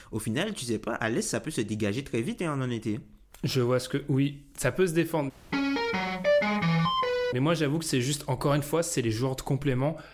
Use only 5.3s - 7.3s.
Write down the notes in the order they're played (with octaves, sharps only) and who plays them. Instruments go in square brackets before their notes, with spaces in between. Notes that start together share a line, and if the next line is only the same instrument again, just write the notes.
[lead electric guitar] C#4
A#4
F#3
D5
G#3
E3
C6
B4